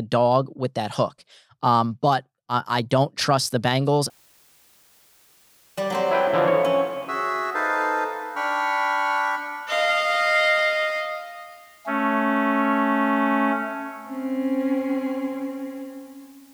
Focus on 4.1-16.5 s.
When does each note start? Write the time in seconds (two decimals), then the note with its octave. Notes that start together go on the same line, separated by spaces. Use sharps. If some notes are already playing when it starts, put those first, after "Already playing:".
5.77 G3 D5
5.90 F#3 C4 C5
6.11 E4 B4 G5
6.33 D3 E3 F3
6.48 C#5
6.65 C#4
7.08 F#4 G#4 E5 E6
7.55 D#4 A4 B4 C5 F5 A5
8.36 D4 G5 B5 C#6 F6
9.68 D#5 F5
11.86 A3 C#4
14.08 C4 C#4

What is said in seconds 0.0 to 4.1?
dog with that hook. Um, but I don't trust the Bengals.